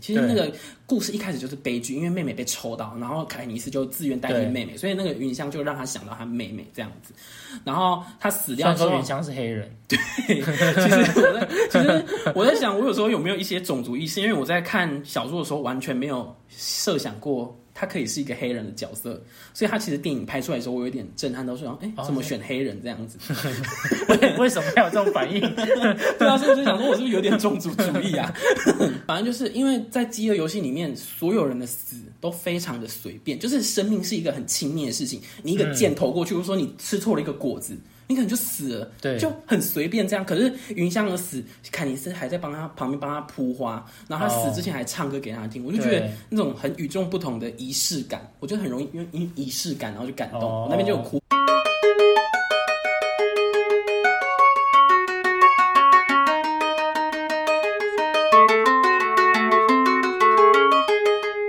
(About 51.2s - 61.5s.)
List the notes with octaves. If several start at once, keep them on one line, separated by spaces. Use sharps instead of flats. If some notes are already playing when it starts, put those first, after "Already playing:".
C#4
D#5
D#5
G#4
D#5
A5
F#5
D#5
D#5
F#5
D#5
G#4
D#5
G#4
G#4
D#5
F#5
C#5
C#5
C#5
C#4
F#4
F#4
F#4
C#5
F#4
C#4
F#4
C#4
D#4
D#4
D#5
D#4
D#4
D#4
D#4
D#5
G#4
G#4
D#4
D#5
A3
A3
C4
F#4
A3
F#4
A3
A3
C4
F#4
F#4
A3
G#4
C#4
D#5
G#4
D#5
G#4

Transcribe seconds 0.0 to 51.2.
其实那个故事一开始就是悲剧，因为妹妹被抽到，然后凯尼斯就自愿代替妹妹，所以那个云香就让他想到他妹妹这样子。然后他死掉之后，云香是黑人。对，其实我在其实我在想，我有时候有没有一些种族意识？因为我在看小说的时候，完全没有设想过他可以是一个黑人的角色，所以他其实电影拍出来的时候，我有点震撼，到说：“哎，怎么选黑人这样子？为为什么要有这种反应？对啊，所以我就想说，我是不是有点种族主义啊？反正就是因为在饥饿游戏里面，所有人的死都非常的随便，就是生命是一个很轻蔑的事情，你一个箭投过去，或者说你吃错了一个果子。你可能就死了，对，就很随便这样。可是云香的死，凯尼斯还在帮他旁边帮他铺花，然后他死之前还唱歌给他听，我就觉得那种很与众不同的仪式感，我觉得很容易因为仪式感，然后就感动，我那边就有哭。